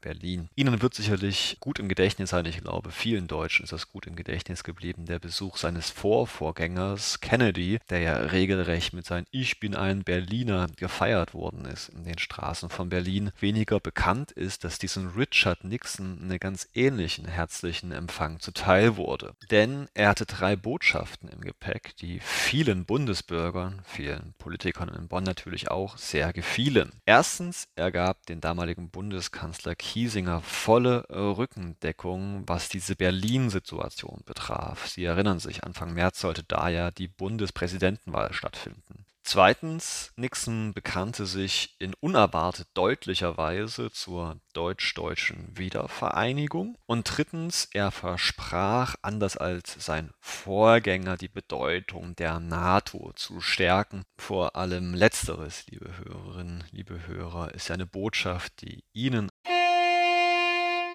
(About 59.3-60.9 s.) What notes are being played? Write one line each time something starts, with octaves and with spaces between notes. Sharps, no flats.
F4